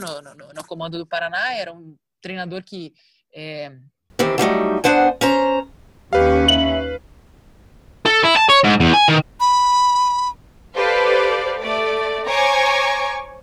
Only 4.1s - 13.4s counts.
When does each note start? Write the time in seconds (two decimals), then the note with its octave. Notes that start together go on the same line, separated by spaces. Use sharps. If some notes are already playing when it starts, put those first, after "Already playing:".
4.19 D#3 E3 C4 G4
4.38 F#3 G3 A3 D#4
4.84 B3 D4 C5 F#5 G#5
5.21 C#4 C5 A#5
6.13 D#2 C#4 G4 B4 F5
6.48 E5 F#7
8.06 A4
8.25 E4
8.37 A5
8.50 C#5
8.64 G#2
8.80 E2
8.93 G#5
9.08 D#3
9.40 B5
10.76 G4 A4 B4 C5 D5 F5
11.59 A3 D5
12.27 C5 C#5 G#5 A#5 C#6 D6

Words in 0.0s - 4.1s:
No, no, no comando do Paraná, era um treinador que é,